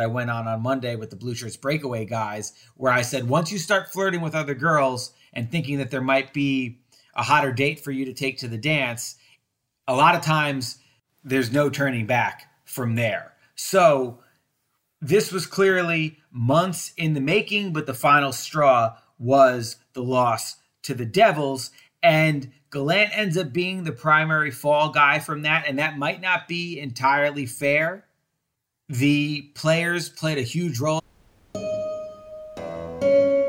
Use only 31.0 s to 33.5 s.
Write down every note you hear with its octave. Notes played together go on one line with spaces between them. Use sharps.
D#5
E2
C#4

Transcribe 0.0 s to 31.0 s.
I went on on Monday with the Blueshirts Breakaway guys, where I said once you start flirting with other girls and thinking that there might be a hotter date for you to take to the dance, a lot of times there's no turning back from there. So this was clearly months in the making, but the final straw was the loss to the Devils. And Gallant ends up being the primary fall guy from that. And that might not be entirely fair. The players played a huge role